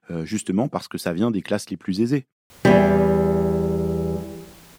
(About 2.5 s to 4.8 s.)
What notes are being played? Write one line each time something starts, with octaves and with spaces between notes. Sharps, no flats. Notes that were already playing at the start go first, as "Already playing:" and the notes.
E2 G3